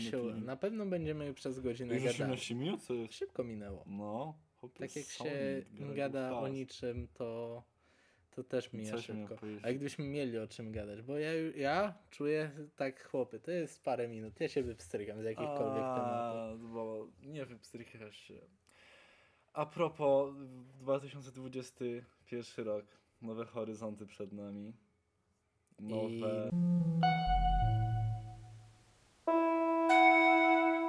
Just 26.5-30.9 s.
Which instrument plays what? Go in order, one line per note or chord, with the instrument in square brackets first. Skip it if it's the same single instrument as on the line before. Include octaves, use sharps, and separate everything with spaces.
[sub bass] F3
E3
[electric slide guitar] F#5
[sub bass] F1
A2
[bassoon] E4
[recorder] F#5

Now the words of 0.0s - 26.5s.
się. Na pewno będziemy przez godzinę Już gadać. 18 minut? Szybko minęło. No. chłopie, Tak jak się gada fast. o niczym, to, to też mija Coś szybko. A gdybyśmy mieli o czym gadać, bo ja, ja czuję tak, chłopy, to jest parę minut, ja się wypstrygam z jakichkolwiek tematów. A, Bo nie wypstrychasz się. A propos 2021 rok. Nowe horyzonty przed nami. Nowe...